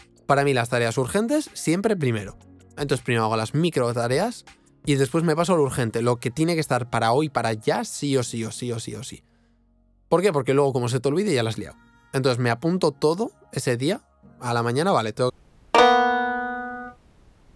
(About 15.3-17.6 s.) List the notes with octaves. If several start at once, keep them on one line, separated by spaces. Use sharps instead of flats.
A#3 B3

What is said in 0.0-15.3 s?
Para mí las tareas urgentes siempre primero. Entonces primero hago las micro tareas y después me paso a lo urgente, lo que tiene que estar para hoy, para ya, sí o sí o sí o sí o sí. ¿Por qué? Porque luego como se te olvide ya las liado. Entonces me apunto todo ese día, a la mañana, vale,